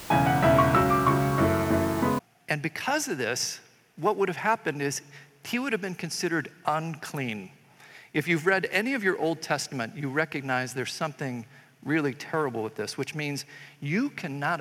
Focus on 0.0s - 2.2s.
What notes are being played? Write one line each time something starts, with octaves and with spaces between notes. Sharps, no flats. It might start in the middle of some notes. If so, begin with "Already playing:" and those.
E1 E2 C#3 G#5
F#5
E1 E2 C#3 E5
C#6
C#2 C#3 F#3 E6
D6
C#2 C#3 F#3 C#6
F#2 E3 A3
F#2 E3 A3
C#3 G#3 B3 B5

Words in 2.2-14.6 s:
and because of this, what would have happened is he would have been considered unclean. If you've read any of your Old Testament, you recognize there's something really terrible with this, which means you cannot